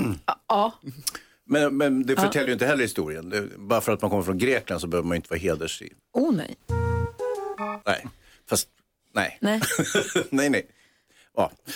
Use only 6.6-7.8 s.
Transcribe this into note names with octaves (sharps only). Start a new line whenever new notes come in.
F2 A#2 A#4
G#4 B4
G4
G#3 A5 C#6 D#6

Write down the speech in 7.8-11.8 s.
Nej, fast nej. nej. nej, nej. Ja.